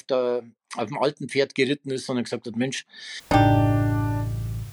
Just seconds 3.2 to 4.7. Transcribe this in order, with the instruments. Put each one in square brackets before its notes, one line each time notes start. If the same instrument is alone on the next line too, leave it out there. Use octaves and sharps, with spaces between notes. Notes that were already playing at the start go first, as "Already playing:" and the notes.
[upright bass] A1 [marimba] F#2 A2 C#3 [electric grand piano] D4 [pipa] D#4 G4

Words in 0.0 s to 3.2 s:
der auf dem alten Pferd geritten ist, sondern gesagt hat, Mensch,